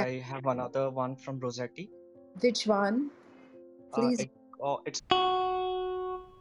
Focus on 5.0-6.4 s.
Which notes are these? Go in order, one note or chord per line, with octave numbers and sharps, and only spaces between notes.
F#4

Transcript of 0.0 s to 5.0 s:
I have another one from Rossetti. Which one? Uh, Please. it, uh, it's